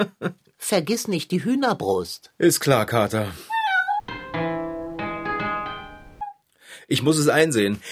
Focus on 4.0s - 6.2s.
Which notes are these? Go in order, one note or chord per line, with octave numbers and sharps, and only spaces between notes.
C5
E3
G#3
G#4
G#3
G5